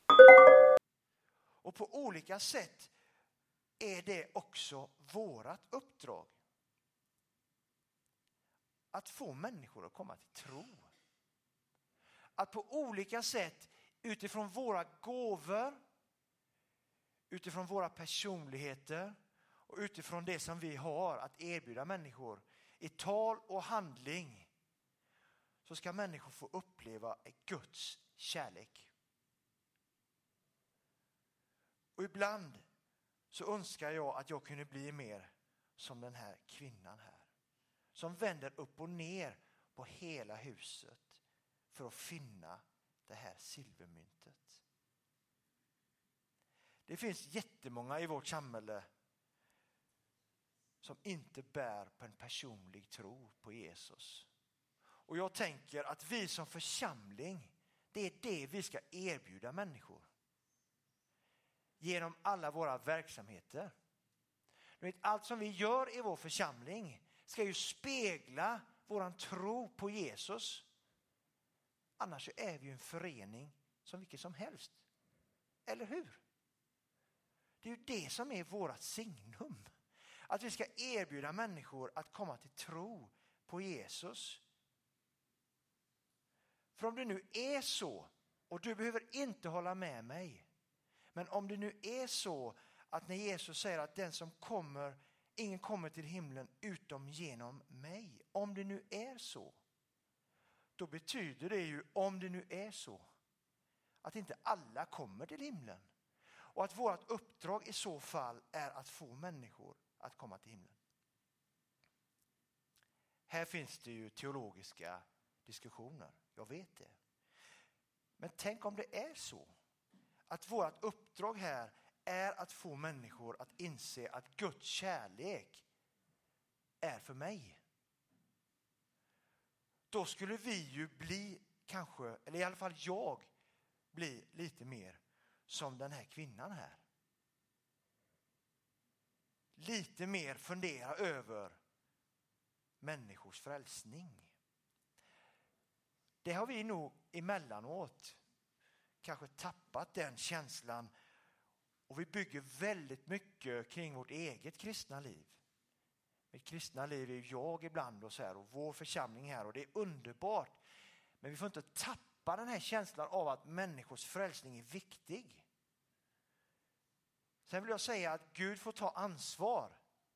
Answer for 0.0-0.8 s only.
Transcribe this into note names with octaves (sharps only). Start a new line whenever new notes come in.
D#6
C5
F#5
D6
D5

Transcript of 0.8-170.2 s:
Och på olika sätt är det också vårat uppdrag. Att få människor att komma till tro. Att på olika sätt utifrån våra gåvor, utifrån våra personligheter och utifrån det som vi har att erbjuda människor i tal och handling så ska människor få uppleva Guds kärlek. Och ibland så önskar jag att jag kunde bli mer som den här kvinnan här. Som vänder upp och ner på hela huset för att finna det här silvermyntet. Det finns jättemånga i vårt samhälle som inte bär på en personlig tro på Jesus. Och jag tänker att vi som församling, det är det vi ska erbjuda människor. Genom alla våra verksamheter. vet, allt som vi gör i vår församling ska ju spegla våran tro på Jesus. Annars är vi ju en förening som vilket som helst. Eller hur? Det är ju det som är vårt signum. Att vi ska erbjuda människor att komma till tro på Jesus. För om det nu är så, och du behöver inte hålla med mig, men om det nu är så att när Jesus säger att den som kommer, ingen kommer till himlen utom genom mig. Om det nu är så, då betyder det ju, om det nu är så, att inte alla kommer till himlen. Och att vårt uppdrag i så fall är att få människor att komma till himlen. Här finns det ju teologiska diskussioner, jag vet det. Men tänk om det är så att vårt uppdrag här är att få människor att inse att Guds kärlek är för mig. Då skulle vi ju bli kanske, eller i alla fall jag, bli lite mer som den här kvinnan här. Lite mer fundera över människors frälsning. Det har vi nog emellanåt kanske tappat den känslan och vi bygger väldigt mycket kring vårt eget kristna liv. Mitt kristna liv är jag ibland och, så här, och vår församling här och det är underbart. Men vi får inte tappa den här känslan av att människors frälsning är viktig. Sen vill jag säga att Gud får ta ansvar